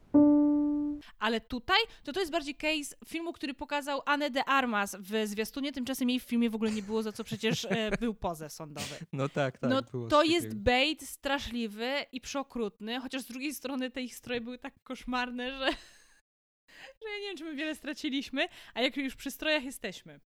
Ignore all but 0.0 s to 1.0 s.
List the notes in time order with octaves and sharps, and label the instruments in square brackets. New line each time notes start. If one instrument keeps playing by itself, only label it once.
[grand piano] D4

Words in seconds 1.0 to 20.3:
Ale tutaj to to jest bardziej case filmu, który pokazał Anne de Armas w zwiastunie, tymczasem jej w filmie w ogóle nie było, za co przecież e, był pozew sądowy. No tak, tak. no było to jest bait straszliwy i przeokrutny, chociaż z drugiej strony te ich stroje były tak koszmarne, że, że ja nie wiem, czy my wiele straciliśmy, a jak już przy strojach jesteśmy.